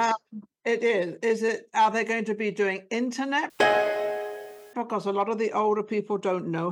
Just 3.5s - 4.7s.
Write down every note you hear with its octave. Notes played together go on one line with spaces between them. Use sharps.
G#4 C5 D#5 E5 F#5 G#5